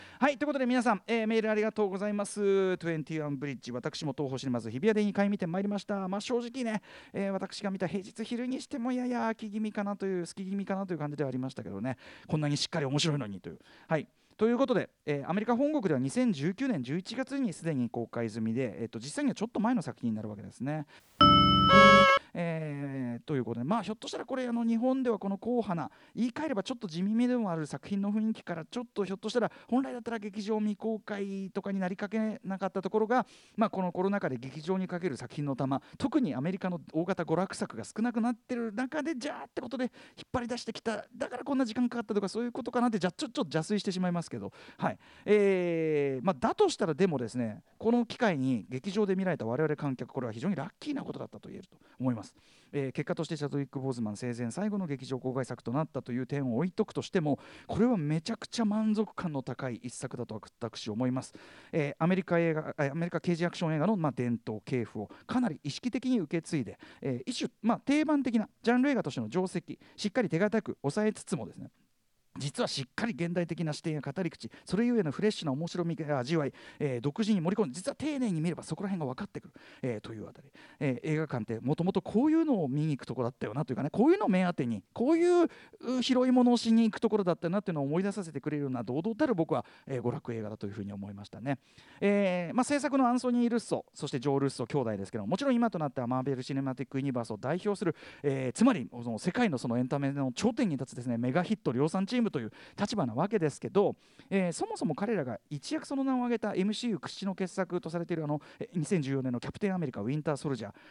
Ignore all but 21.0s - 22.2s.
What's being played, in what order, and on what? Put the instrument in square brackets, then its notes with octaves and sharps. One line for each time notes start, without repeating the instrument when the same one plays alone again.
[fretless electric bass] C2 F2 D4 [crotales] E6
[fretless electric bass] G1 G3 G#3 [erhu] C#5